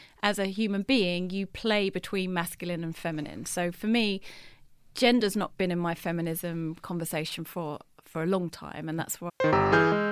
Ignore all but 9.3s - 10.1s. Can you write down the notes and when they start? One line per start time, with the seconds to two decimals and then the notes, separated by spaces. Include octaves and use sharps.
9.40 D#3 C5
9.52 G1 G4 A#5 E6
9.72 E3 G#4 F6 G6
9.92 G#3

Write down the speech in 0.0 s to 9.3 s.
as a human being, you play between masculine and feminine. So for me, gender's not been in my feminism conversation for for a long time and that's where